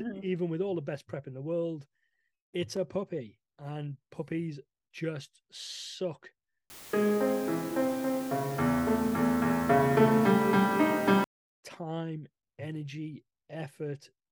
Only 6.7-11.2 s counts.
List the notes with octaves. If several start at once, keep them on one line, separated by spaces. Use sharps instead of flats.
G#3
C4
E3
C4
C4
C#3
E2
A3
E2
E2
C#3
A3
G3
G3
D#4
G3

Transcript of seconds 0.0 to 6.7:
mm-hmm. even with all the best prep in the world, it's a puppy, and puppies just suck